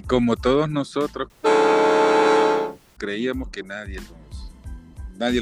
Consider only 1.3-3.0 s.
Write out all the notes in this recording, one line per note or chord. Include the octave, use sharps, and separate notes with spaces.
D2 F3 G#3 C#4 D#4 A4